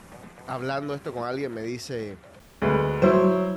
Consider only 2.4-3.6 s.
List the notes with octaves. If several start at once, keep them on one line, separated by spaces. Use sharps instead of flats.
D2 G#3 B4
F#3 E4 C5